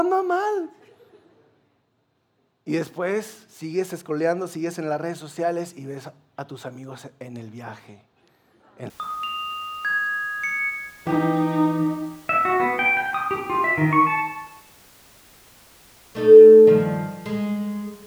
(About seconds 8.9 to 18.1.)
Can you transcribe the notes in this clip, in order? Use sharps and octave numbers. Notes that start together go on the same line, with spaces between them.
D#6
F7
G#6
C#7
E3 D#4 G4
E5
F#4
B3
G5
G5
D#6
G4
F4
E5
D#3
C#6
A5
A3 D#4 A4
G2 D#3 F3
G#3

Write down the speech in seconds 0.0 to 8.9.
anda mal. Y después sigues escoleando, sigues en las redes sociales y ves a tus amigos en el viaje, en